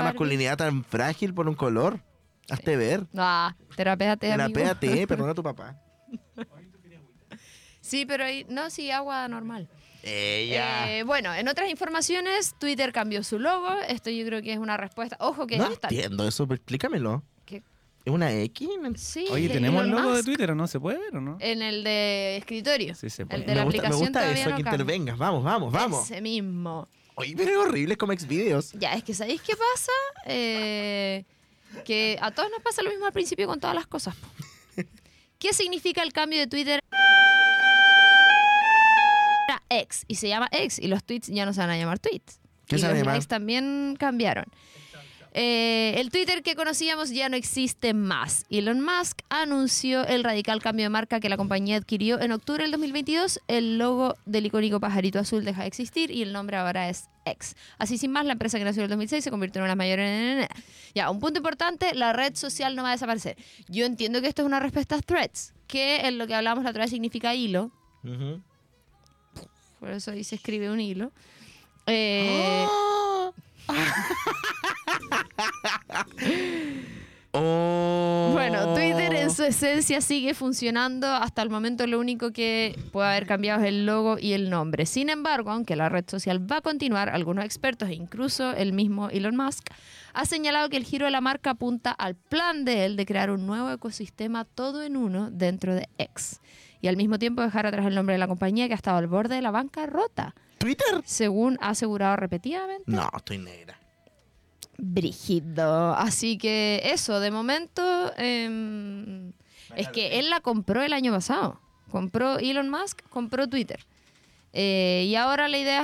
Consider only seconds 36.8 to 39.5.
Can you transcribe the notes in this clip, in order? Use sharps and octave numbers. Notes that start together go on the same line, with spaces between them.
G5
G5
G#5
A5
G#5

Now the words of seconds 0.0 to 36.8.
Barbie. masculinidad tan frágil por un color? Hazte ver. Ah, terapéate. Terapéate, perdona a tu papá. Sí, pero ahí, no, sí, agua normal. Ella. Eh, bueno, en otras informaciones, Twitter cambió su logo. Esto yo creo que es una respuesta. Ojo que no hasta entiendo eso, pero explícamelo. que- ¿Es una X? sí, Oye, ¿tenemos el logo de. Twitter o no? ¿Se puede ver o no? En el de escritorio. Sí, se puede. El de me la gusta, me gusta todavía eso, no que cambia. intervengas. Vamos, vamos, vamos. Ese mismo. Oye, pero es horrible como Xvideos. Ya, es que ¿sabéis qué pasa? Eh, que a todos nos pasa lo mismo al principio con todas las cosas. po. ¿Qué significa el cambio de Twitter